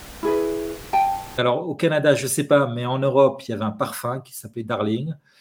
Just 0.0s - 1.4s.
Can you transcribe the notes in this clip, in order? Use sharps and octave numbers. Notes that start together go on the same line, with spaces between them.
E4 G#4 B4
G5 A5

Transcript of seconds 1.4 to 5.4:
Alors au Canada, je ne sais pas, mais en Europe, il y avait un parfum qui s'appelait Darling.